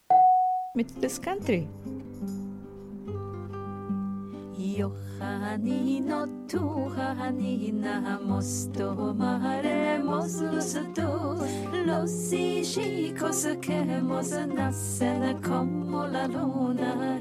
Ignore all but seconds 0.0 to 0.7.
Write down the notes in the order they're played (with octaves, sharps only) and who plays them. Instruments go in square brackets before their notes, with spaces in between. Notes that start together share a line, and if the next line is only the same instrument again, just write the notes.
[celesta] F#5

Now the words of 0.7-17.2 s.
me to this country. Johanino tuhanina mosto maremos los dos los chicos queremos nacer como la luna